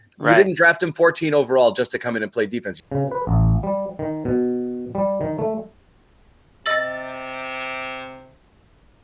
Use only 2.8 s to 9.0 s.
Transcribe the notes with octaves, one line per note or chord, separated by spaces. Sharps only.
C#3
B4
A1
G3
D#3
B2
G3
D#3
A3
C3 D#5 E6 A6 F#7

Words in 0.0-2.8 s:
Right. You didn't draft him 14 overall just to come in and play defense.